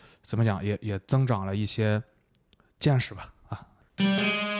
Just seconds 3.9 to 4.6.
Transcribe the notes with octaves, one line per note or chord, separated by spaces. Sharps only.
G3
G#3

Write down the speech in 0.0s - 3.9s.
怎么讲也也增长了一些见识吧。啊，